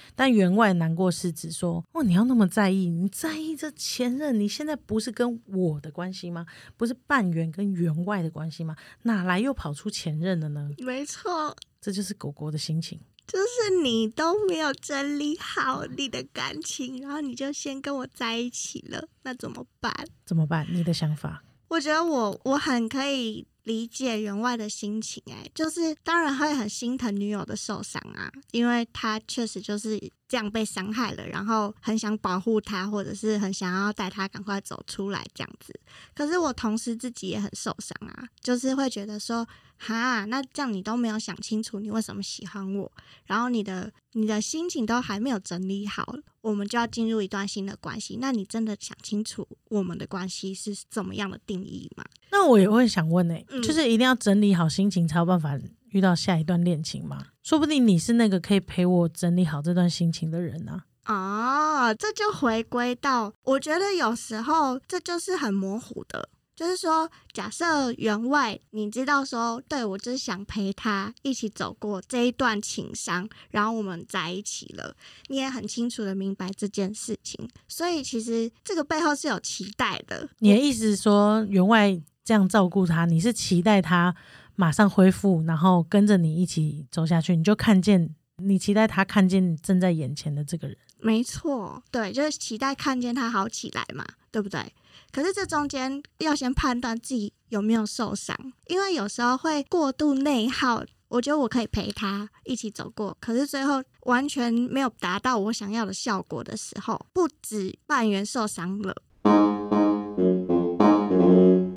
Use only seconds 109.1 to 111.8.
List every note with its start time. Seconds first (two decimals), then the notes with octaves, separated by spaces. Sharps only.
109.25 G#2
109.71 G#2
110.17 F#2
110.48 F2
110.79 G#2
111.10 F#2
111.19 F2
111.27 F#2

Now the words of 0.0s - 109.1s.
但员外难过是指说，哦，你要那么在意，你在意这前任，你现在不是跟我的关系吗？不是半圆跟员外的关系吗？哪来又跑出前任了呢？没错，这就是狗狗的心情。就是你都没有整理好你的感情，然后你就先跟我在一起了，那怎么办？怎么办？你的想法？我觉得我我很可以理解员外的心情、欸，就是当然会很心疼女友的受伤啊，因为他确实就是这样被伤害了，然后很想保护他，或者是很想要带他赶快走出来这样子。可是我同时自己也很受伤啊，就是会觉得说，哈，那这样你都没有想清楚你为什么喜欢我，然后你的你的心情都还没有整理好，我们就要进入一段新的关系，那你真的想清楚我们的关系是怎么样的定义吗？那我也会想问呢、嗯就是一定要整理好心情才有办法遇到下一段恋情吗？说不定你是那个可以陪我整理好这段心情的人啊。哦，这就回归到，我觉得有时候这就是很模糊的。就是说，假设员外你知道说，对我就是想陪他一起走过这一段情伤，然后我们在一起了，你也很清楚的明白这件事情，所以其实这个背后是有期待的。你的意思是说，员外这样照顾他，你是期待他马上恢复，然后跟着你一起走下去，你就看见，你期待他看见正在眼前的这个人。没错，对，就是期待看见他好起来嘛，对不对？可是这中间要先判断自己有没有受伤，因为有时候会过度内耗。我觉得我可以陪他一起走过，可是最后完全没有达到我想要的效果的时候，不止半员受伤了，